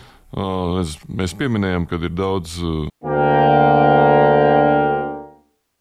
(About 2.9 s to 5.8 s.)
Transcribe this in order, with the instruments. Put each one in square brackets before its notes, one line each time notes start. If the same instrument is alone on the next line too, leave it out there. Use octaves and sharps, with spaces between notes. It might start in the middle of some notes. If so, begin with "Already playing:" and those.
[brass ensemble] D2 D3 A#3 G5